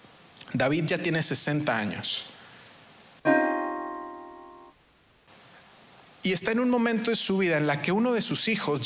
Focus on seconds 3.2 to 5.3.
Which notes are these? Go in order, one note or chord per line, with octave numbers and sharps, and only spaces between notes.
C4 C#4 D#4 F4 G4